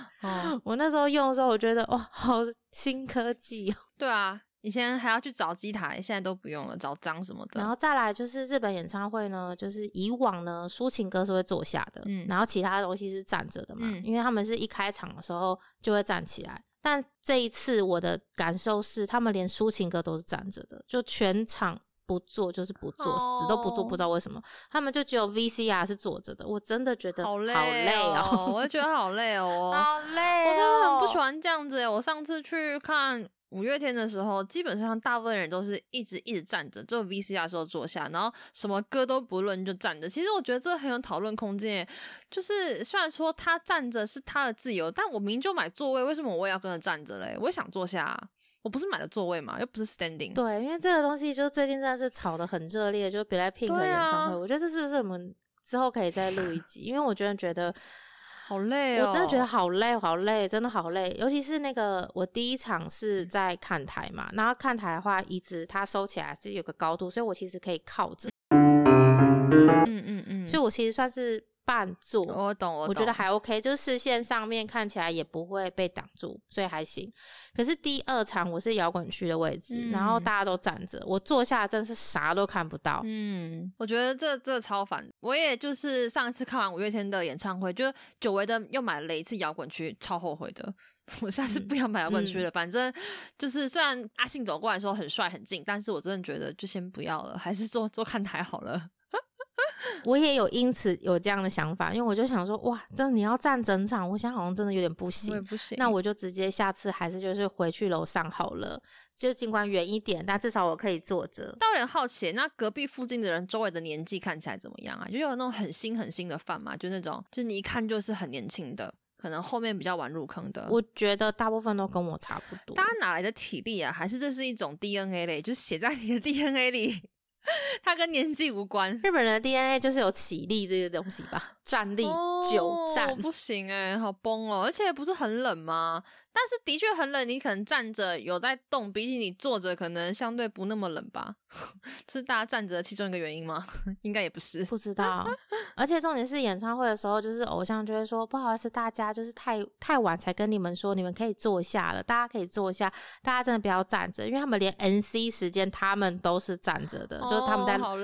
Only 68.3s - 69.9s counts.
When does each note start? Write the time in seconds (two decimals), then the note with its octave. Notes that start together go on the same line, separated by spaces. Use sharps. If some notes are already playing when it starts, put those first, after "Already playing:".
68.51 D3
68.86 C3
69.18 C#3
69.51 D#3
69.68 E3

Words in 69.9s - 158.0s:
嗯嗯嗯，所以我其实算是。半坐，我懂，我我觉得还 OK，就是视线上面看起来也不会被挡住，所以还行。可是第二场我是摇滚区的位置，然后大家都站着，我坐下真是啥都看不到。嗯，我觉得这这超烦。我也就是上一次看完五月天的演唱会，就久违的又买了一次摇滚区，超后悔的。我下次不要买摇滚区了，反正就是虽然阿信走过来说很帅很近，但是我真的觉得就先不要了，还是坐坐看台好了。我也有因此有这样的想法，因为我就想说，哇，真的你要站整场，我想好像真的有点不行，不行。那我就直接下次还是就是回去楼上好了，就尽管远一点，但至少我可以坐着。但有点好奇，那隔壁附近的人周围的年纪看起来怎么样啊？就有那种很新很新的饭嘛，就那种，就你一看就是很年轻的，可能后面比较晚入坑的。我觉得大部分都跟我差不多。大家哪来的体力啊？还是这是一种 DNA 类，就写在你的 DNA 里？它跟年纪无关，日本人的 DNA 就是有起立这些东西吧，站立 久站不行哎，好崩哦，而且不是很冷吗？但是的确很冷，你可能站着有在动，比起你坐着可能相对不那么冷吧？是大家站着其中一个原因吗？应该也不是，不知道。而且重点是演唱会的时候，就是偶像就会说不好意思，大家就是太太晚才跟你们说，你们可以坐下了，大家可以坐下，大家真的不要站着，因为他们连 NC 时间他们都是站着的，就是他们在